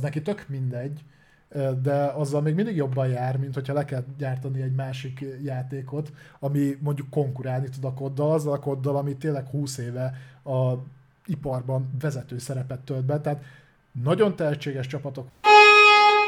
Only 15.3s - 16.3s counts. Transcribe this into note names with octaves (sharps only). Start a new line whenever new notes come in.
G#4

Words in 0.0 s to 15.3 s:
neki tök mindegy, de azzal még mindig jobban jár, mint hogyha le kell gyártani egy másik játékot, ami mondjuk konkurálni tud a koddal, azzal a koddal, ami tényleg 20 éve a iparban vezető szerepet tölt be, tehát nagyon tehetséges csapatok